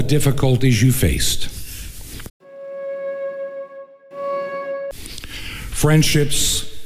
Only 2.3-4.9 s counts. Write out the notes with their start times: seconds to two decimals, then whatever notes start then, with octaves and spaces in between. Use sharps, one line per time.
2.45 C#5
4.14 C#5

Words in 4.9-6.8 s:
friendships